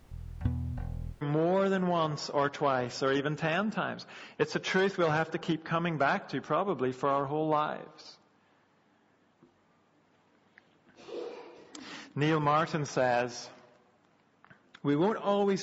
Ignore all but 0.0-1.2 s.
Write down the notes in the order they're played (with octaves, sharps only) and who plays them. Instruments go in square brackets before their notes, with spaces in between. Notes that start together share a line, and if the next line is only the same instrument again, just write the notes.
[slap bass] E1
E2 B2 B3
E1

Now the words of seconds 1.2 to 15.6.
more than once or twice or even ten times. It's a truth we'll have to keep coming back to probably for our whole lives. Neil Martin says, we won't always